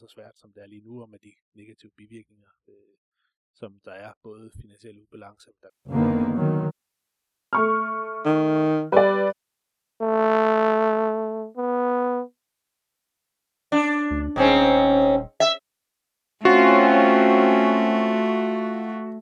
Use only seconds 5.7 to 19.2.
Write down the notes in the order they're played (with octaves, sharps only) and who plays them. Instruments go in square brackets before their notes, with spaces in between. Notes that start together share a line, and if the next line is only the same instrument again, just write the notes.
[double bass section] F#1 D3 D#3 A#3 B3
D#3 F#3
[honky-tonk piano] A3 C#6 F6
[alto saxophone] D#3
[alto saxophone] G3 [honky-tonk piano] B4 D5
[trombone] A3
B3
[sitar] D4
[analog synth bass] D2
[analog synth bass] D#1 [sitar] G#2 C4 C#4
[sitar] E5
[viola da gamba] A3 [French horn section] C4 C#4 [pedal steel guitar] F4 [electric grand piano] F#4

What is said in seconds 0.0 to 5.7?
så svært, som det er lige nu, og med de negative bivirkninger, øh, som der er, både finansielle ubalance, men der